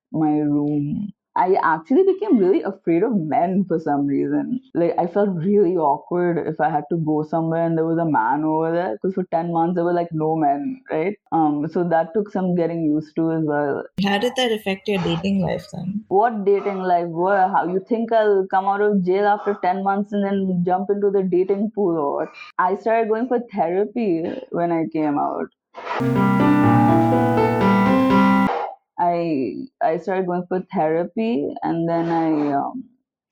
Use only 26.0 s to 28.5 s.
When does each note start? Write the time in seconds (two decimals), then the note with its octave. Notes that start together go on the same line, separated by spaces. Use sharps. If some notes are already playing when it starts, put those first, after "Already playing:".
Already playing: C3 A#3
26.16 G3
26.40 D4
26.63 A#2
26.88 E4
27.12 B3
27.37 A4
27.61 G3
27.86 C4
28.10 G3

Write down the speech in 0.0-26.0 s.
my room I actually became really afraid of men for some reason. Like I felt really awkward if I had to go somewhere and there was a man over there because for 10 months there were like no men, right? Um so that took some getting used to as well. How did that affect your dating life then? What dating life? What how you think I'll come out of jail after 10 months and then jump into the dating pool or what? I started going for therapy when I came out.